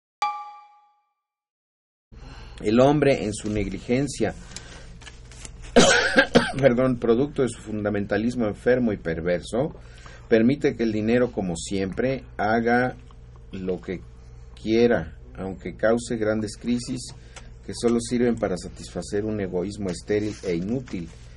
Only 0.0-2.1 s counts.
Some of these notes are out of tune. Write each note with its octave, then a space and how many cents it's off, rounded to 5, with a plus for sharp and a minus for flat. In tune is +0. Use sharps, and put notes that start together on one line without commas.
G#5 +0 D6 +0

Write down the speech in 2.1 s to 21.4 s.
El hombre en su negligencia, perdón, producto de su fundamentalismo enfermo y perverso, permite que el dinero, como siempre, haga lo que quiera, aunque cause grandes crisis que solo sirven para satisfacer un egoísmo estéril e inútil,